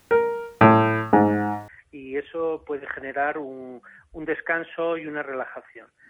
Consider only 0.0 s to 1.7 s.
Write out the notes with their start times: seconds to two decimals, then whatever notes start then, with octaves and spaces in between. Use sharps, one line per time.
0.11 A#4
0.61 A2
1.13 G#2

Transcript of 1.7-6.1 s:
y eso puede generar un, un descanso y una relajación.